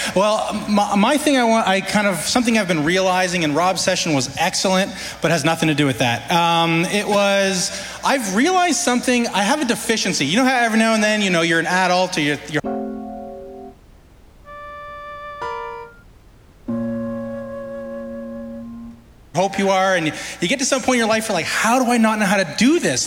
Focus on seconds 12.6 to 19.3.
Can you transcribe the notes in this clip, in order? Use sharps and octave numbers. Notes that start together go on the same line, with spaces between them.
A3 C4 G4 C#5 F5 F#5
D5
A#4 B5
A#2 C#5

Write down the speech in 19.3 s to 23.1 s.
hope you are, and you, you get to some point in your life where, like, how do I not know how to do this?